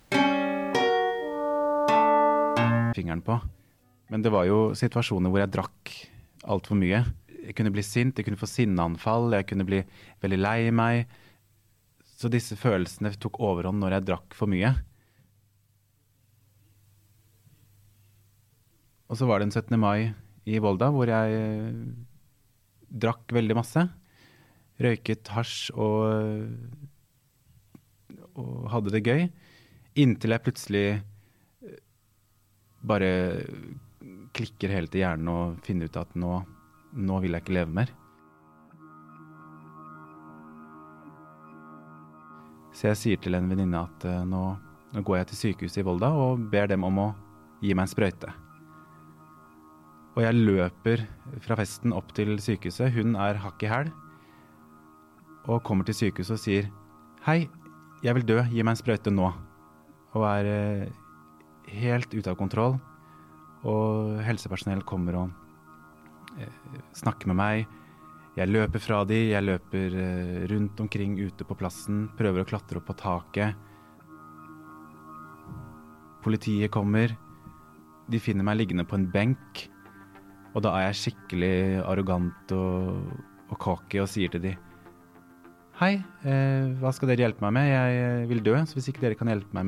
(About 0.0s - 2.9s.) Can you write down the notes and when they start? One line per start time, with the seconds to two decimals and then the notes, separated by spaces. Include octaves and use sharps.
0.12 G3 C#4
0.75 F#4 A#4
1.22 D4
1.88 A3
2.56 A#2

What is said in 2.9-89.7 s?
fingeren på. Men det var jo situasjoner hvor jeg drakk altfor mye. Jeg kunne bli sint, jeg kunne få sinneanfall, jeg kunne bli veldig lei meg. Så disse følelsene tok overhånd når jeg drakk for mye. Og så var det en 17. mai i Volda hvor jeg eh, drakk veldig masse. Røyket hasj og, og hadde det gøy. Inntil jeg plutselig eh, bare klikker helt i hjernen og finner ut at nå, nå vil jeg ikke leve mer. Så jeg sier til en venninne at uh, nå, nå går jeg til sykehuset i Volda og ber dem om å gi meg en sprøyte. Og jeg løper fra festen opp til sykehuset. Hun er hakk i hæl. Og kommer til sykehuset og sier Hei, jeg vil dø, gi meg en sprøyte nå. Og er eh, helt ute av kontroll. Og helsepersonell kommer og eh, snakker med meg. Jeg løper fra de, jeg løper eh, rundt omkring ute på plassen, prøver å klatre opp på taket. Politiet kommer. De finner meg liggende på en benk og da er jeg skikkelig arrogant og, og cocky og sier til de Hei, eh, hva skal dere hjelpe meg med? Jeg eh, vil dø, så hvis ikke dere kan hjelpe meg